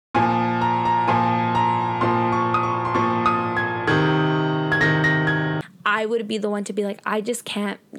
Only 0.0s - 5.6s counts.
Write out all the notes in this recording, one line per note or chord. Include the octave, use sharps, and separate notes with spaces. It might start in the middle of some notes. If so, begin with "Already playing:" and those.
A#2 F3 G#5
A#5
A#5
A#2 F3 G#5
A#5
A#2 F3 C6
C#6
D#6
C#6
C6
A#2 F3 C#6
D#6
G#6
C3 D#3 G#6
G#6
C3 D#3 A#6
A#6
G#6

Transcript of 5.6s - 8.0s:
I would be the one to be like, I just can't